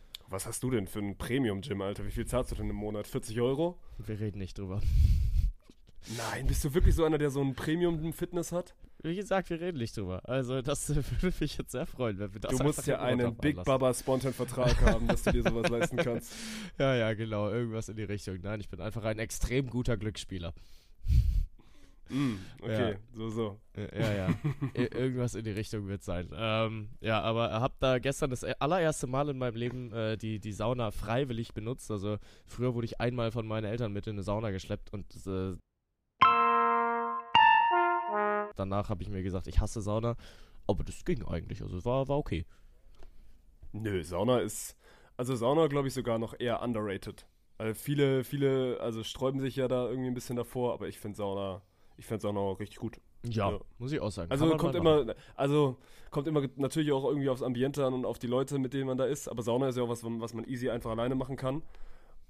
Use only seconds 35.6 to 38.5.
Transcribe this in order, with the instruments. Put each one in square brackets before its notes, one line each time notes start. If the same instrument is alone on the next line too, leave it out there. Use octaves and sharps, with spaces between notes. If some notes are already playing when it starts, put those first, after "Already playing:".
[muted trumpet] A#3 [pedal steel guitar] C6 E6
[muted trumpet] A5 [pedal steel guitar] A#5
[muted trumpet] F4
G#3